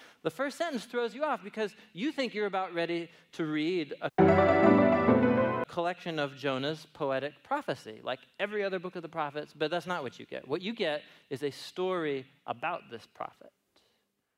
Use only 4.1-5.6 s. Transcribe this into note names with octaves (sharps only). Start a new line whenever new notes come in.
F#2 E3 G3 F#5
E5
D5
E5
A2 G3 B3 D4 E5
D5
E5
B2 A3 C4 B4
B4
C5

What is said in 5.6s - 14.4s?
collection of Jonah's poetic prophecy, like every other book of the prophets, but that's not what you get. What you get is a story about this prophet.